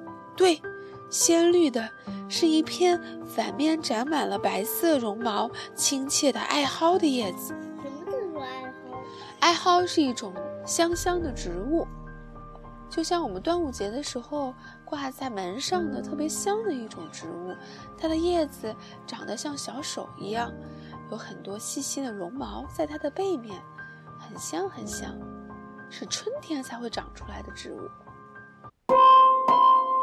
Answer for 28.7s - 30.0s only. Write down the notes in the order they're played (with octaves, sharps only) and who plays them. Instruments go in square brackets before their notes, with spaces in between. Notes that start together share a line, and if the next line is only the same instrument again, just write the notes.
[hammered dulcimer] C5
C6